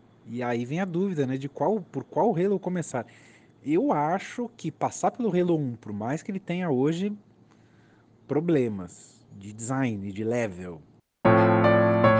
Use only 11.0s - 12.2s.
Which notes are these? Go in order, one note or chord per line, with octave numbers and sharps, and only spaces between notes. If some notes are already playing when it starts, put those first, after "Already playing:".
A2 F3 A3 C4 C#5
D5
A2 C#5